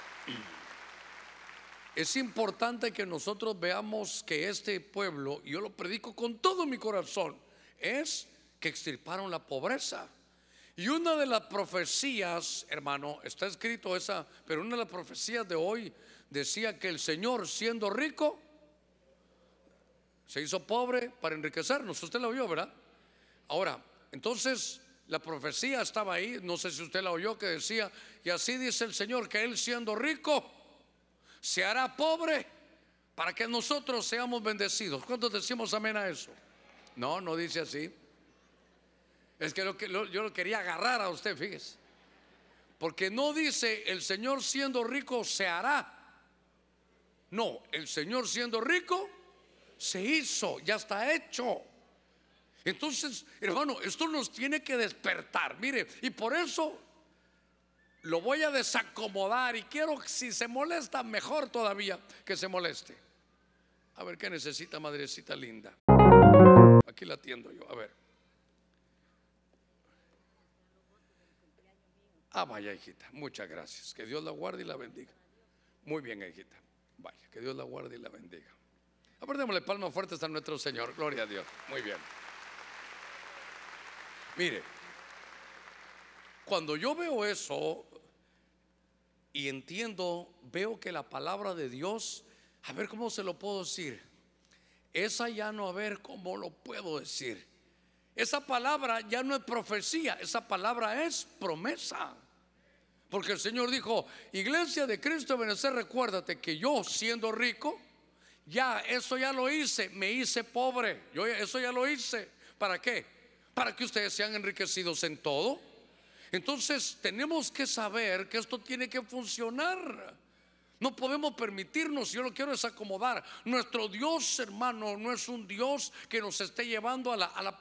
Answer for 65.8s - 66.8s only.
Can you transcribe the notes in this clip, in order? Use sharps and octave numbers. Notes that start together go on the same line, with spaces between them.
C2 G#4
G#4
F#3
A#4
G#2 F5
C#5
F#3
C5
A#2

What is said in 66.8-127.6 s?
Aquí la atiendo yo, a ver. Ah, vaya, hijita, muchas gracias. Que Dios la guarde y la bendiga. Muy bien, hijita. Vaya, que Dios la guarde y la bendiga. Apretemos palmas fuertes a nuestro Señor. Gloria a Dios. Muy bien. Mire, cuando yo veo eso y entiendo, veo que la palabra de Dios, a ver cómo se lo puedo decir. Esa ya no, a ver cómo lo puedo decir. Esa palabra ya no es profecía, esa palabra es promesa. Porque el Señor dijo, iglesia de Cristo Benecer, recuérdate que yo siendo rico, ya eso ya lo hice, me hice pobre, yo eso ya lo hice. ¿Para qué? Para que ustedes sean enriquecidos en todo. Entonces tenemos que saber que esto tiene que funcionar. No podemos permitirnos, yo lo quiero desacomodar. Nuestro Dios, hermano, no es un Dios que nos esté llevando a la, a la